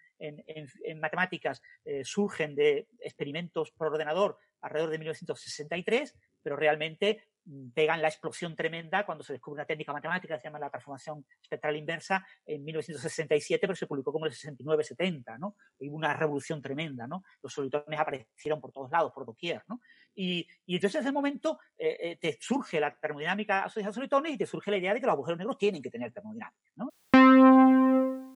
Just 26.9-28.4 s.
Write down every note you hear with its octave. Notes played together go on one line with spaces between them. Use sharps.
C4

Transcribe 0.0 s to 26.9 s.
en, matemáticas eh, surgen de experimentos por ordenador alrededor de 1963, pero realmente pegan la explosión tremenda cuando se descubre una técnica matemática que se llama la transformación espectral inversa en 1967, pero se publicó como en el 69-70, ¿no? Hubo una revolución tremenda, ¿no? Los solitones aparecieron por todos lados, por doquier, ¿no? Y, y entonces en ese momento eh, eh, te surge la termodinámica asociada a solitones y te surge la idea de que los agujeros negros tienen que tener termodinámica, ¿no?